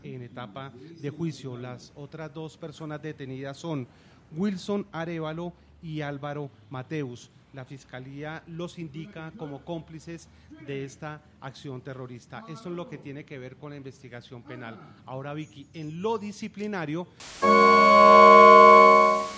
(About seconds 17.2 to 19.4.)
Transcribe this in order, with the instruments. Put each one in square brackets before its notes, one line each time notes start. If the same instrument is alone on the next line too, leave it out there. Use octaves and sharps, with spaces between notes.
[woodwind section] F#2 G#3 C#6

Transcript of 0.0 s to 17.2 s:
en etapa de juicio. Las otras dos personas detenidas son Wilson Arevalo y Álvaro Mateus. La Fiscalía los indica como cómplices de esta acción terrorista. Esto es lo que tiene que ver con la investigación penal. Ahora, Vicky, en lo disciplinario,